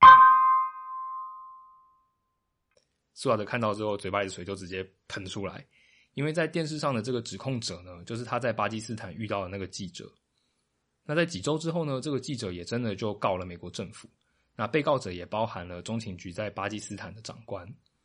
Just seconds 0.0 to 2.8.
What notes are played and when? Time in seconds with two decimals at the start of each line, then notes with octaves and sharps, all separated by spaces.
0.03 C6 D#6 G6